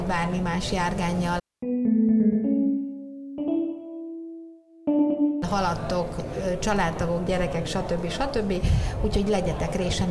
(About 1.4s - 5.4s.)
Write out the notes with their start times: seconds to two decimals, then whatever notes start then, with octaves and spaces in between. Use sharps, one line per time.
1.62 B3
1.85 A3
2.09 A3
2.20 G#3
2.32 A3
2.44 C#4
3.38 D4
3.48 E4
4.87 D4
4.99 D4
5.10 D4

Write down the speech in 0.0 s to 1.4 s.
bármi más járgányjal